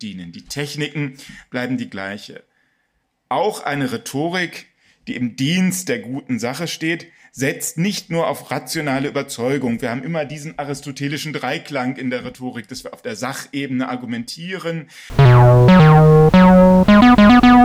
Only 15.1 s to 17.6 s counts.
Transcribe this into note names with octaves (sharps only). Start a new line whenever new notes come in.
C#3
B2
F#3
D#3
F#3
G#3
B3
G#3
B3
B3